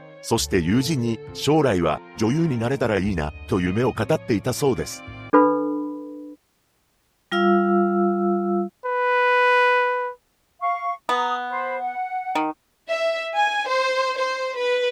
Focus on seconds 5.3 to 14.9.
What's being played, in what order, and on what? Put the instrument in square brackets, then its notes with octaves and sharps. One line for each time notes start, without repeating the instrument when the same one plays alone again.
[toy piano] D4 A4 B4 B5
[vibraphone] G3 F4 F5 E6
[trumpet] B4
[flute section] F5 C#6
[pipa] B3 [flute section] A#5 D#6
[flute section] C5 B5
F#5
[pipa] D#3
[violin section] E5
G#5
C5
C5
B4